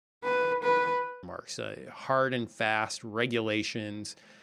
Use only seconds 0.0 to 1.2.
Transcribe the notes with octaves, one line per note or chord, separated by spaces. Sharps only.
B4
B4